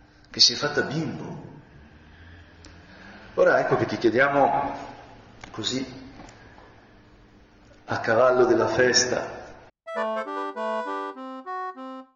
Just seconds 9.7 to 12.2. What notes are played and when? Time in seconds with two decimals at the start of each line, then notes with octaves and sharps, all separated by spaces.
9.87 E5
9.96 A3 B4 D5
10.16 A4 C5
10.26 D4 G4
10.36 B4
10.56 A3 B4
10.86 D4 G4
11.16 C4
11.46 F#4
11.76 C4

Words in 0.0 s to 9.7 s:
che si è fatta bimbo, Ora ecco che ti chiediamo così, a cavallo della festa